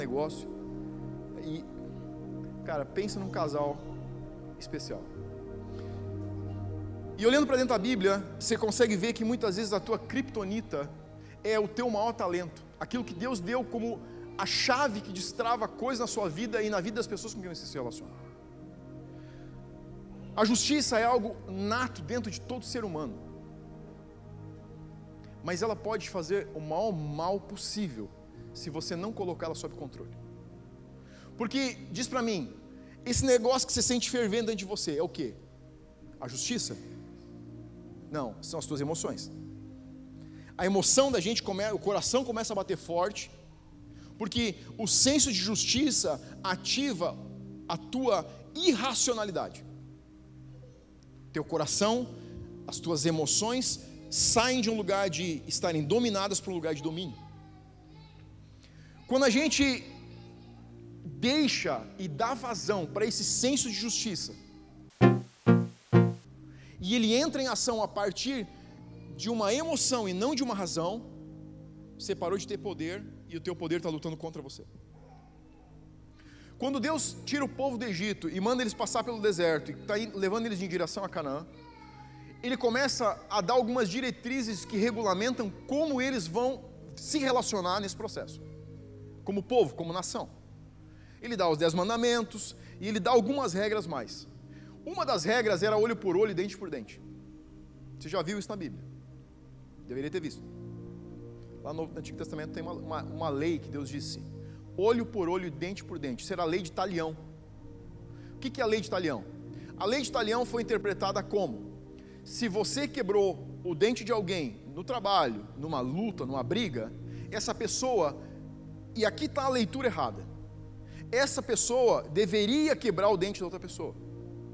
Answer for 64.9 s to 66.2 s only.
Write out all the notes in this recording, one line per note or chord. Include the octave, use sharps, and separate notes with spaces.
B2 G3 C4 F4
A#2 F3 A#3
A#2 F3 A#3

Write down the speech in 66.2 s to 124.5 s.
e ele entra em ação a partir de uma emoção e não de uma razão, você parou de ter poder e o teu poder está lutando contra você. Quando Deus tira o povo do Egito e manda eles passar pelo deserto e está levando eles em direção a Canaã, ele começa a dar algumas diretrizes que regulamentam como eles vão se relacionar nesse processo, como povo, como nação. Ele dá os dez mandamentos e ele dá algumas regras mais. Uma das regras era olho por olho e dente por dente. Você já viu isso na Bíblia? Deveria ter visto. Lá no Antigo Testamento tem uma, uma, uma lei que Deus disse: olho por olho, dente por dente. Será a lei de talião. O que é a lei de talião? A lei de talião foi interpretada como: se você quebrou o dente de alguém no trabalho, numa luta, numa briga, essa pessoa, e aqui está a leitura errada, essa pessoa deveria quebrar o dente da outra pessoa.